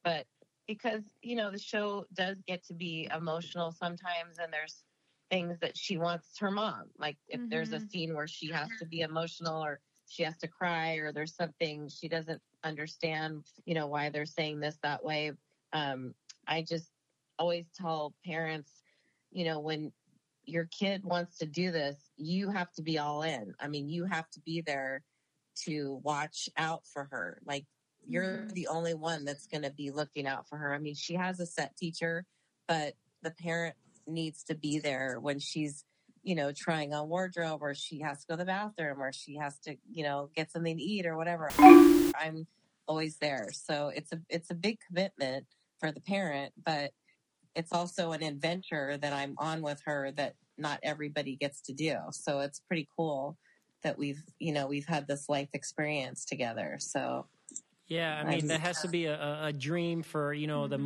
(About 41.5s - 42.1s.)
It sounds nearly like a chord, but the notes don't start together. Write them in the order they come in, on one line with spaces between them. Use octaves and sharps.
D4 F#5 F4 E4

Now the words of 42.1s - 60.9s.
I'm always there. So it's a it's a big commitment for the parent, but it's also an adventure that I'm on with her that not everybody gets to do. So it's pretty cool that we've, you know, we've had this life experience together. So Yeah, I mean that has to be a, a- dream for you know the Mm-hmm.